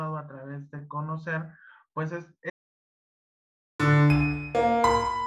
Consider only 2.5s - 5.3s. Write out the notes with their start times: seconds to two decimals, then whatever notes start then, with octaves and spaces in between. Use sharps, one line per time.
3.80 D3
4.10 D#7
4.55 A#3
4.84 B5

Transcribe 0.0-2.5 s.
dado a través de conocer, pues es,